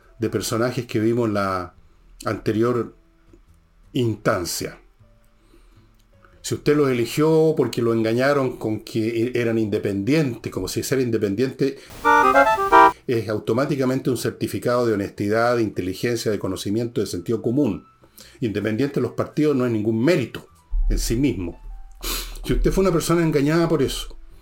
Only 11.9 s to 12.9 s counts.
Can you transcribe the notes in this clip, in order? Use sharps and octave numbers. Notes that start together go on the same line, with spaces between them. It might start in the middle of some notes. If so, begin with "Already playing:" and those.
D4 A#4 D6
C4 G4 D#6
C#4 C5 E5 F5
E5 A5
G4
E4 G4 A#4 G5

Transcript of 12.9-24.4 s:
es automáticamente un certificado de honestidad, de inteligencia, de conocimiento, de sentido común. Independiente de los partidos no es ningún mérito en sí mismo. Si usted fue una persona engañada por eso,